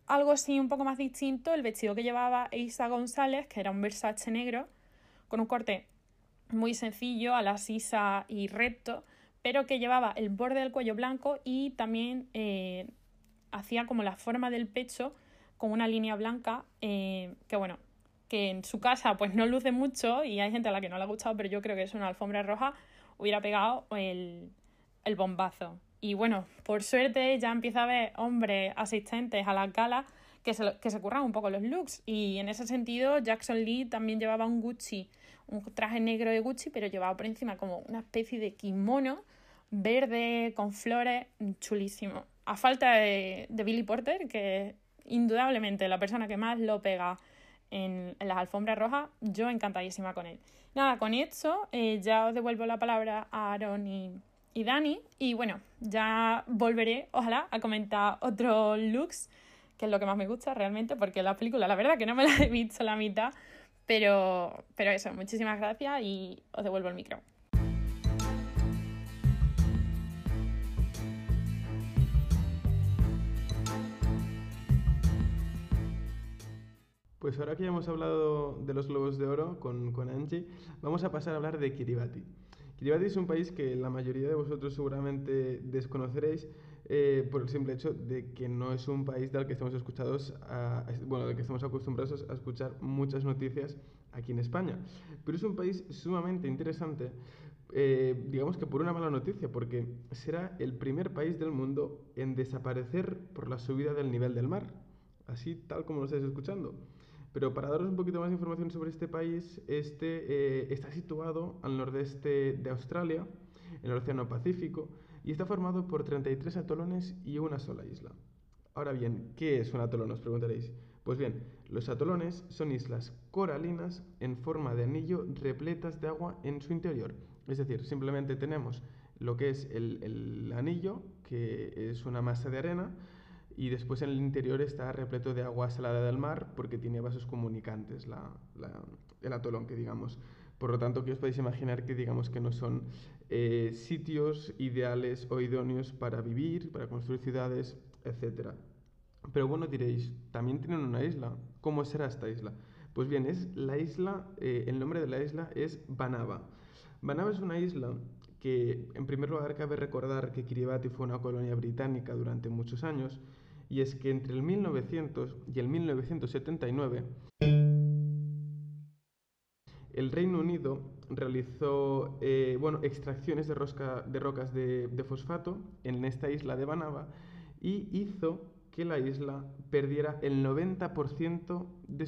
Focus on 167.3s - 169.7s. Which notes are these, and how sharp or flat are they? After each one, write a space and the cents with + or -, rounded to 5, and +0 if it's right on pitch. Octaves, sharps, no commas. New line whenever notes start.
D3 +15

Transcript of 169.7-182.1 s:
el Reino Unido realizó eh, bueno, extracciones de, rosca, de rocas de, fosfato en esta isla de Banaba y hizo que la isla perdiera el 90% de